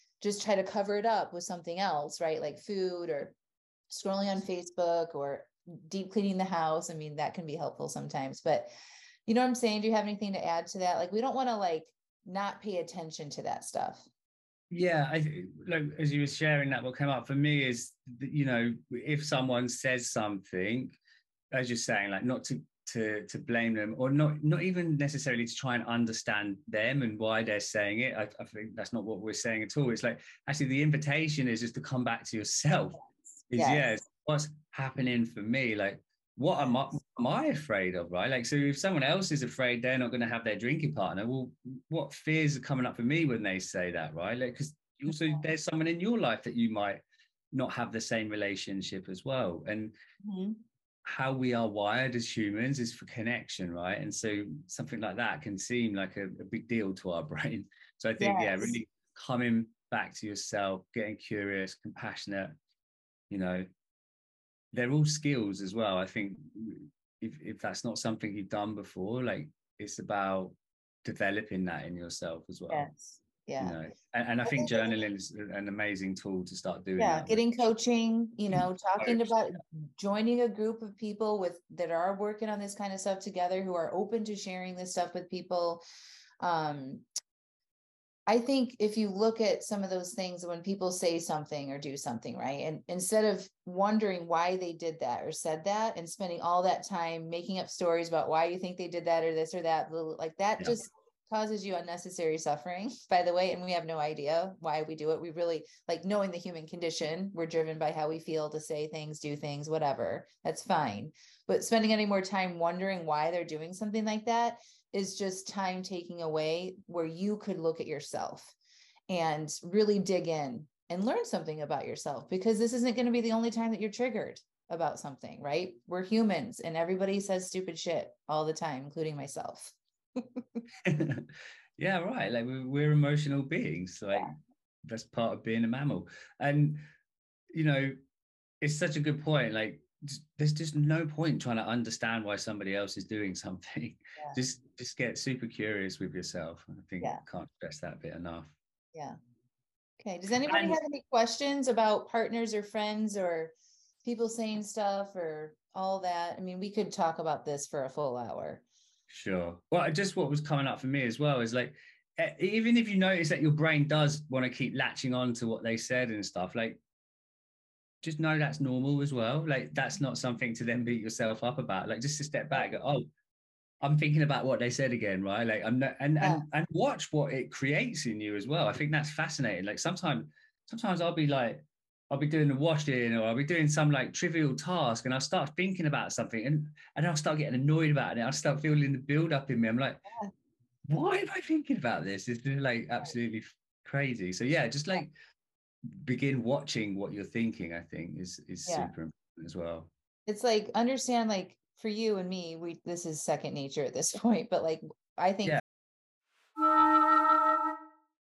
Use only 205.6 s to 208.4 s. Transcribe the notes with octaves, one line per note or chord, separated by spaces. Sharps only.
D#4 A5 E6